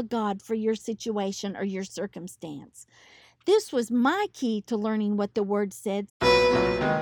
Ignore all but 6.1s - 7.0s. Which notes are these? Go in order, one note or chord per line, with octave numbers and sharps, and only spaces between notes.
B1 A#2 F#3 B4
B1 A#2 F#3
D#3 G#3